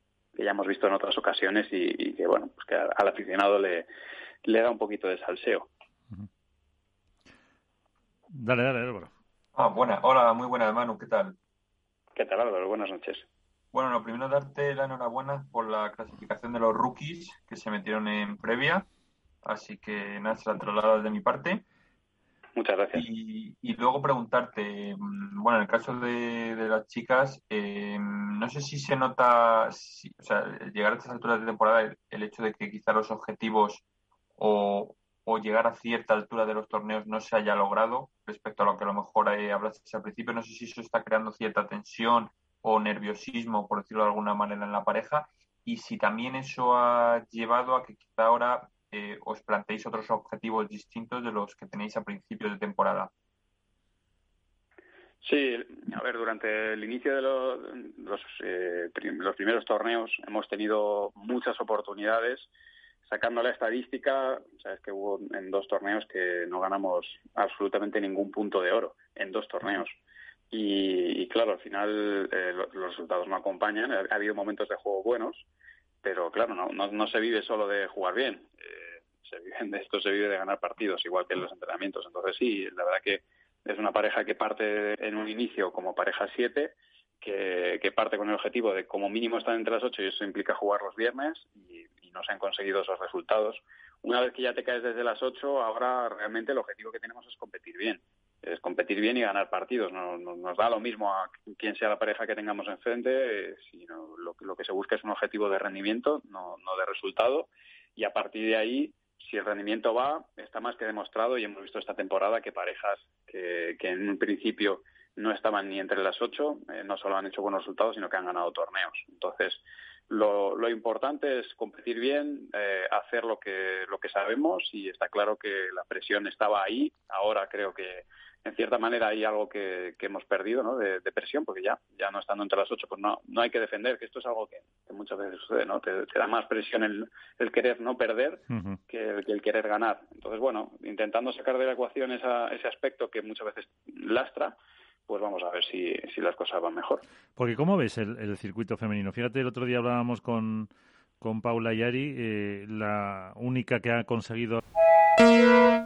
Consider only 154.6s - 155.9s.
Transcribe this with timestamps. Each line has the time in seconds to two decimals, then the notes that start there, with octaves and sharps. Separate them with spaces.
154.76 E5 G#5
155.18 A#3 E5
155.36 B4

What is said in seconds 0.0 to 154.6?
que ya hemos visto en otras ocasiones y, que bueno pues que al aficionado le, le da un poquito de salseo. Dale dale Álvaro ah buena hola muy buena Manu qué tal qué tal Álvaro buenas noches bueno, lo primero darte la enhorabuena por la clasificación de los rookies que se metieron en previa. Así que nada, se la de mi parte. Muchas gracias. Y, luego preguntarte, mm, bueno, en el caso de, las chicas, eh, no sé si se nota, o sea, llegar a estas alturas de temporada, el, hecho de que quizá los objetivos o, llegar a cierta altura de los torneos no se haya logrado respecto a lo que a lo mejor eh, hablaste al principio. No sé si eso está creando cierta tensión o nerviosismo, por decirlo de alguna manera, en la pareja y si también eso ha llevado a que quizá ahora eh, os planteéis otros objetivos distintos de los que tenéis a principios de temporada. Sí, a ver, durante el inicio de los, eh, los primeros torneos hemos tenido muchas oportunidades. Sacando la estadística, sabes que hubo en dos torneos que no ganamos absolutamente ningún punto de oro, en dos torneos. Y, claro, al final eh, los, resultados no acompañan. Ha, habido momentos de juego buenos, pero claro, no, no, se vive solo de jugar bien. Eh, se vive de esto se vive de ganar partidos, igual que en los entrenamientos. Entonces sí, la verdad que es una pareja que parte en un inicio como pareja 7, que, que, parte con el objetivo de como mínimo estar entre las 8 y eso implica jugar los viernes y, no se han conseguido esos resultados. Una vez que ya te caes desde las 8, ahora realmente el objetivo que tenemos es competir bien es competir bien y ganar partidos. No, nos da lo mismo a quién sea la pareja que tengamos enfrente, eh, sino lo, lo, que se busca es un objetivo de rendimiento, no, no de resultado. Y a partir de ahí, si el rendimiento va, está más que demostrado y hemos visto esta temporada que parejas que, que en un principio no estaban ni entre las ocho, eh, no solo han hecho buenos resultados, sino que han ganado torneos. Entonces, lo, lo importante es competir bien, eh, hacer lo que, lo que sabemos y está claro que la presión estaba ahí. Ahora creo que en cierta manera hay algo que, hemos perdido ¿no? de, presión, porque ya, ya no estando entre las ocho, pues no, no hay que defender, que esto es algo que, muchas veces sucede, ¿no? Te, da más presión el, el querer no perder que, el, el, querer ganar. Entonces, bueno, intentando sacar de la ecuación esa, ese aspecto que muchas veces lastra, pues vamos a ver si, si las cosas van mejor. Porque ¿cómo ves el, el circuito femenino? Fíjate, el otro día hablábamos con, con Paula Yari, eh, la única que ha conseguido